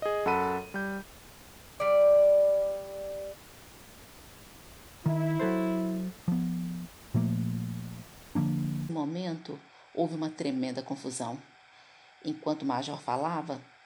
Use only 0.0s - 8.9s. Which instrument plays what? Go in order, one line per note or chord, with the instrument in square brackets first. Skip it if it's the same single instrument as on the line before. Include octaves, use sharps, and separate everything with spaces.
[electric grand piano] G#4 D#5
F#2 A4 F#5 A5 B5 D#7
G3 G6
[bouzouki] G3 D5
[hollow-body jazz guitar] D#3 [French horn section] E4
[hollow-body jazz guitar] F#3 A4 C5
[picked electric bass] F3 B3
A#2 F3 A3 A#3
D3 F3 A#3 D4